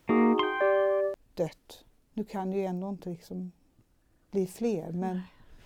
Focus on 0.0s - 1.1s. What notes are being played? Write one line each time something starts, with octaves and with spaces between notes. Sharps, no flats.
A#3 D#4 F#4 G#4
G5 C6
G4 D5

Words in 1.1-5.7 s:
dött. Nu kan det ju ändå inte liksom bli fler men Nej.